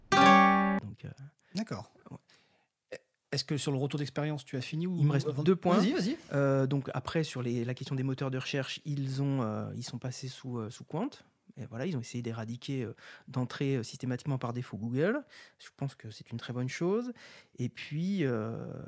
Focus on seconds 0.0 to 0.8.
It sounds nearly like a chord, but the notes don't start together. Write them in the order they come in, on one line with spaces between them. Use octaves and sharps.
G4 C#4 G3 C#5